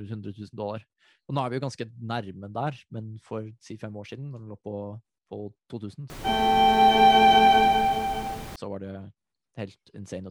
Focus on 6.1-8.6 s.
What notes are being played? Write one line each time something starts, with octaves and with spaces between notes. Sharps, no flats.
A3 G5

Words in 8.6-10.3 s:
så var det helt insane